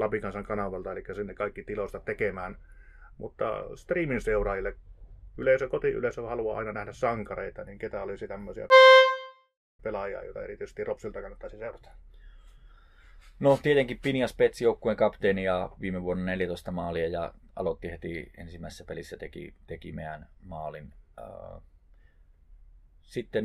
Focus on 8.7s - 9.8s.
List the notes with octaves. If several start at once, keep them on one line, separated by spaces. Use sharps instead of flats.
C5